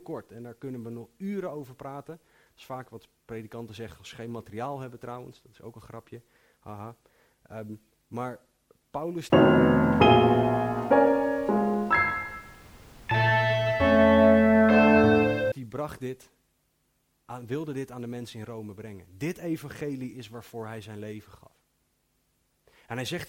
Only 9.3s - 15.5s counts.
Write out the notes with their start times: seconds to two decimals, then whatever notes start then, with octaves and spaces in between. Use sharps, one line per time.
9.32 F1 F2 B2 D#3 C#5 F7
10.00 A#1 B2 F4 G#4 D#7 G7
10.90 C#4 A#4 C#5 D5 G#5
11.49 G#3 F4
11.91 E6 G#6 C7
13.11 A#2 E5 A5
13.80 F2 A3 C#4
14.70 D3 C5
15.04 A2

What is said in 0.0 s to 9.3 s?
kort. En daar kunnen we nog uren over praten. Dat is vaak wat predikanten zeggen als ze geen materiaal hebben trouwens. Dat is ook een grapje. Haha. Um, maar Paulus